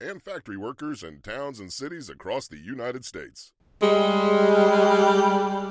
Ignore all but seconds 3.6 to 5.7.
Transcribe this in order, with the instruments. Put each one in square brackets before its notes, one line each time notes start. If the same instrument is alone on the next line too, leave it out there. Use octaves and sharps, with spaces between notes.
[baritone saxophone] G3 [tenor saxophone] G#3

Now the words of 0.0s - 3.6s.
and factory workers in towns and cities across the United States.